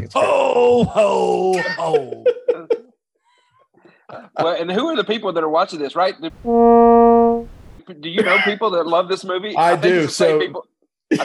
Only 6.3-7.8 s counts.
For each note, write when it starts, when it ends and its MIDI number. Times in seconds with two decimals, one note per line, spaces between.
6.47 7.39 58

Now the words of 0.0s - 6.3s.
It's oh, ho, ho. Well, and who are the people that are watching this? Right? Do,